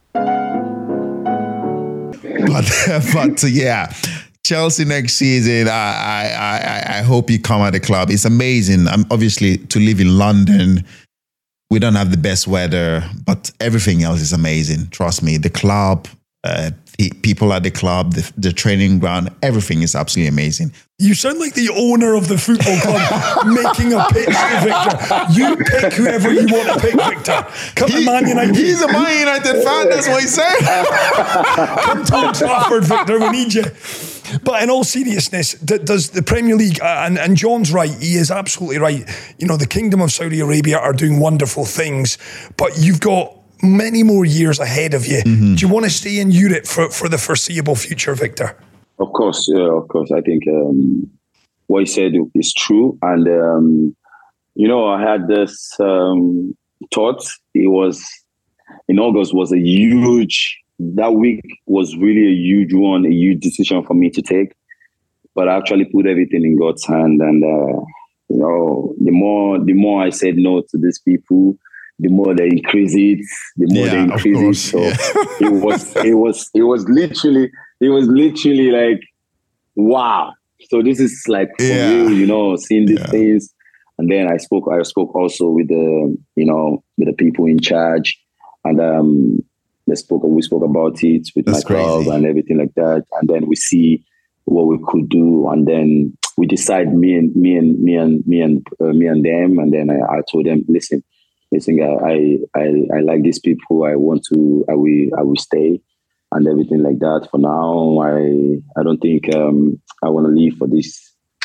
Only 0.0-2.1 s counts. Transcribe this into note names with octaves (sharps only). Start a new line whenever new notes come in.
C#3 G#3 B3 F5
F#5
A2 F3 B3
C#3 F3 G#3 B3
A2 G#3 B3 F#5
D3 F#3 A3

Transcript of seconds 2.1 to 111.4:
But, but yeah, Chelsea next season. I, I, I, hope you come at the club. It's amazing. I'm obviously to live in London. We don't have the best weather, but everything else is amazing. Trust me. The club, uh, people at the club, the, the training ground, everything is absolutely amazing. You sound like the owner of the football club making a pitch to Victor. You pick whoever you want to pick, Victor. Come he, to Man United. He's a Man United fan, that's what he's saying. Come to Old Trafford, Victor, we need you. But in all seriousness, does the Premier League, uh, and, and John's right, he is absolutely right. You know, the Kingdom of Saudi Arabia are doing wonderful things, but you've got many more years ahead of you. Mm-hmm. Do you want to stay in Europe for, for the foreseeable future, Victor? Of course, yeah, of course. I think um, what he said is true. And, um, you know, I had this um, thought. It was in August was a huge, that week was really a huge one, a huge decision for me to take. But I actually put everything in God's hand. And, uh, you know, the more, the more I said no to these people, the more they increase it, the more yeah, they increase it. So yeah. it was, it was, it was literally, it was literally like, wow. So this is like for yeah. you, you know, seeing these things. And then I spoke, I spoke also with the, you know, with the people in charge, and um, they spoke, we spoke about it with That's my club and everything like that. And then we see what we could do, and then we decide me and me and me and me and uh, me and them. And then I, I told them, listen listen, I, I, I like these people. I want to, I will, I will stay and everything like that. For now, I, I don't think um, I want to leave for this,